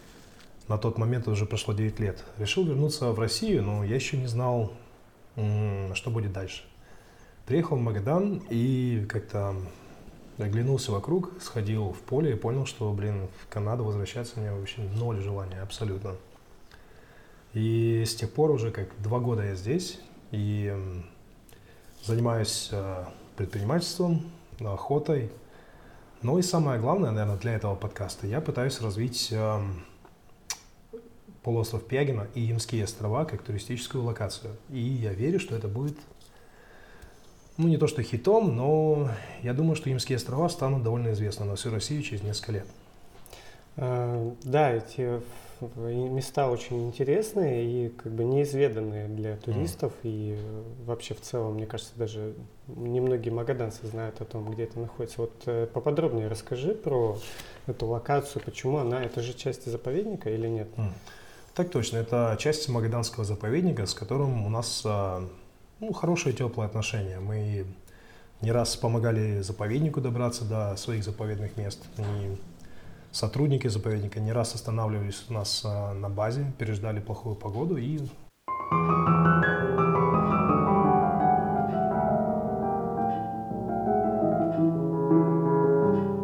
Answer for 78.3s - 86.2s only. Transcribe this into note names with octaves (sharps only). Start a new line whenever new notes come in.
C6
C#6
E2 C6 D6
F3 C#6 D#6
E2 D6 E6
F3 E6 F#6
E2 F#6 G#6
C3
E2 D6 E6
E2 B5 C#6
G#1 C#6 D#6
F#2 D6 E6
D3 C#6 D#6
G3 B5 C#6
D3 F#5 G#5
G3 F5 G5
D3 F#5 G#5
G#1 F#5 G#5
C3 F5 G5
F3 E5 F#5
D2 E5 F#5
D2 D#5 F5
A#3 D#5 F5
C3 E5 F#5
A#3 F5 G5
F3 F5 G5
A2 F5 G5
A2
A2
B1
A2 F5 G5
G#3 E5 F#5
A2 E5
E3 D#5
F5
E3 E5
E3
C#3
C#3
E3
E3
C#3
C#3
G2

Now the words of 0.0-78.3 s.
на тот момент уже прошло 9 лет. Решил вернуться в Россию, но я еще не знал, что будет дальше. Приехал в Магадан и как-то оглянулся вокруг, сходил в поле и понял, что, блин, в Канаду возвращаться у меня вообще ноль желания, абсолютно. И с тех пор уже как два года я здесь и занимаюсь э, предпринимательством, охотой. Ну и самое главное, наверное, для этого подкаста, я пытаюсь развить полуостров Пягина и Ямские острова как туристическую локацию. И я верю, что это будет, ну не то что хитом, но я думаю, что Ямские острова станут довольно известны на всю Россию через несколько лет. Э, да, эти места очень интересные и как бы неизведанные для туристов. Mm. И вообще в целом, мне кажется, даже немногие магаданцы знают о том, где это находится. Вот э, поподробнее расскажи про эту локацию, почему она, это же часть заповедника или нет? Mm. Так точно, это часть Магаданского заповедника, с которым у нас а, ну, хорошие теплые отношения. Мы не раз помогали заповеднику добраться до своих заповедных мест. И сотрудники заповедника не раз останавливались у нас а, на базе, переждали плохую погоду, и